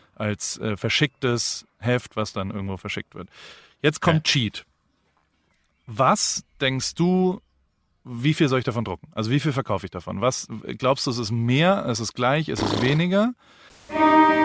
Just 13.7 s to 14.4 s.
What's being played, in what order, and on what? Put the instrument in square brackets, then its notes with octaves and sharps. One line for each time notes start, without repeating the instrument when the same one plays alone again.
[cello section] D#4 [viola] G4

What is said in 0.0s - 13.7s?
als äh, verschicktes Heft, was dann irgendwo verschickt wird. Jetzt kommt Cheat. Was denkst du, wie viel soll ich davon drucken? Also wie viel verkaufe ich davon? Was glaubst du, es ist mehr, es ist gleich, es ist weniger?